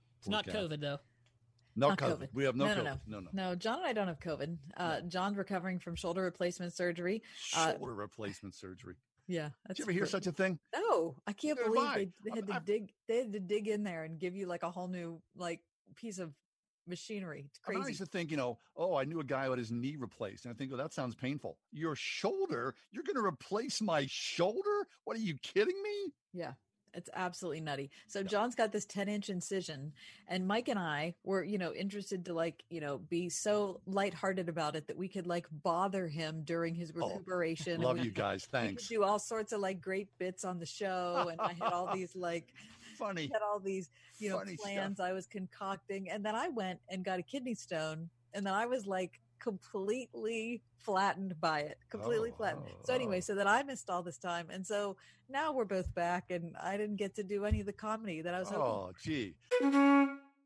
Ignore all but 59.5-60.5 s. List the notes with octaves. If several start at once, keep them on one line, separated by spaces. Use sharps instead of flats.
B4
C#4
C#4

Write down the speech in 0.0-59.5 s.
It's not Kath. COVID though. No Not COVID. COVID. We have no, No, COVID. no, No, no. No, John and I don't have COVID. Uh, John's recovering from shoulder replacement surgery. Uh, Shoulder replacement surgery. yeah. Did that's you ever hear pretty- such a thing? No, I can't Neither believe I. they, they had to dig. They had to dig in there and give you like a whole new like piece of machinery. It's mean, I used to think, you know, oh, I knew a guy who had his knee replaced. And I think, oh, that sounds painful. Your shoulder? You're going to replace my shoulder? What are you kidding me? Yeah. It's absolutely nutty. So John's got this 10 inch incision and Mike and I were, you know, interested to like, you know, be so lighthearted about it that we could like bother him during his oh, recuperation. Oh, love we you guys. Thanks. do all sorts of like great bits on the show. And I had all these like funny, had all these, you know, funny plans I was concocting. And then I went and got a kidney stone. And then I was like completely flattened by it, completely Oh, flattened. oh, so anyway, so that I missed all this time. And so now we're both back and I didn't get to do any of the comedy that I was hoping. Oh, gee.